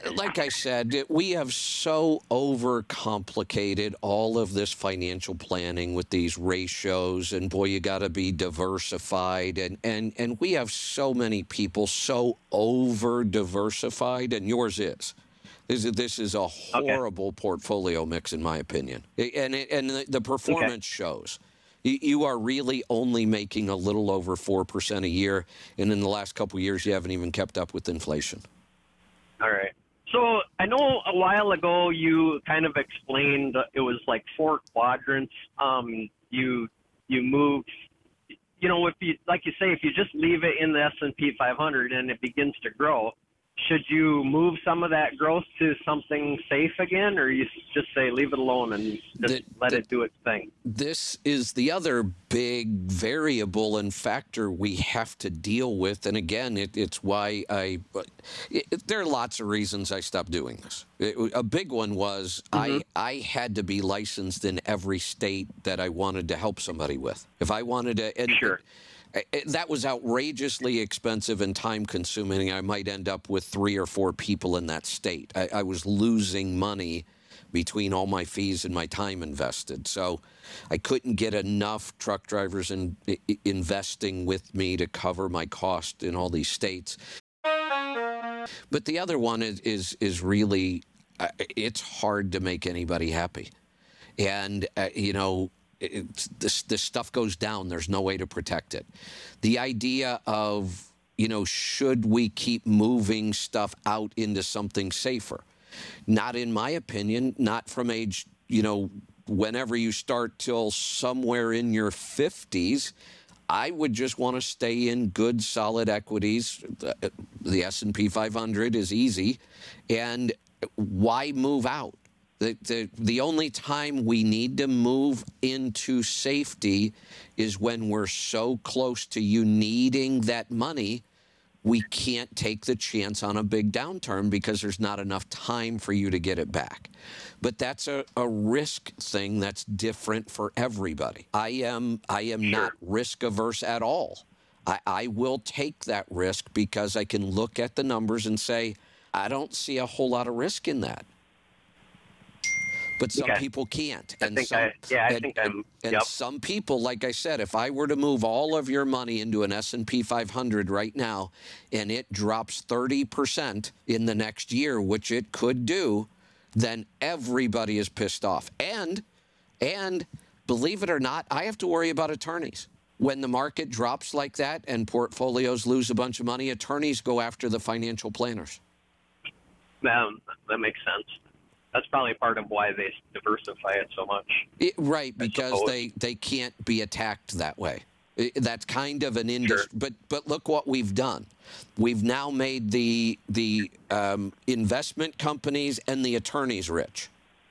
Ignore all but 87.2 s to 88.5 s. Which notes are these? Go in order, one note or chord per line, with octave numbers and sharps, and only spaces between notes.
D#4
C#4
A#3
A#3